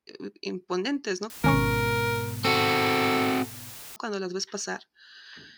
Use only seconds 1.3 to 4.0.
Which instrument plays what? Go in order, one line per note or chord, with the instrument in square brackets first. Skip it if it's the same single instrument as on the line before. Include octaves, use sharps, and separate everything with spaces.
[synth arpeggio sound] G#1 C#4 C#6 [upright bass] G#2 B2 [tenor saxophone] A#4
[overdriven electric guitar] C4 F#4 [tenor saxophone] A4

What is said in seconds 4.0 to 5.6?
Cuando las ves pasar.